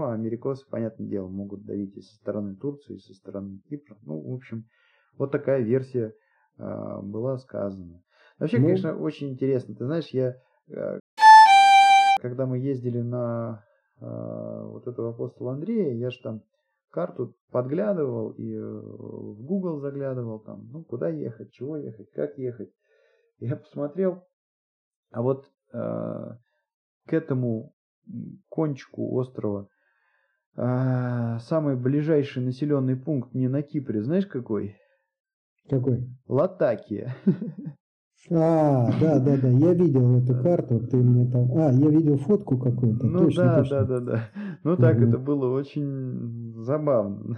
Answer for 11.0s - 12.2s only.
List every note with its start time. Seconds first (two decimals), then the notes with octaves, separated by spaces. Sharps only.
11.20 A5
11.48 G5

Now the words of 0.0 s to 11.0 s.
а америкосы, понятное дело, могут давить и со стороны Турции, и со стороны Кипра. Ну, в общем, вот такая версия э, была сказана. Вообще, ну, конечно, очень интересно. Ты знаешь, я, э,